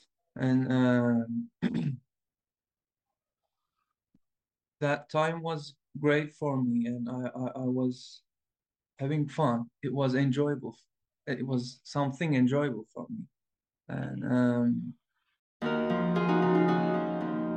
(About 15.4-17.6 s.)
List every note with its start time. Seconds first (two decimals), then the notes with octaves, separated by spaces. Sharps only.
15.61 D#2 F#4 A#4
15.90 F3
16.15 D#2 F4 G#4
16.28 D#4 F#4
16.42 C#3 D#4
16.55 F4
16.68 D#2 D#4 F#4
16.94 F3
17.21 D#2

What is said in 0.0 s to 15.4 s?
And um, that time was great for me, and I, I, I was having fun. It was enjoyable. It was something enjoyable for me. And um,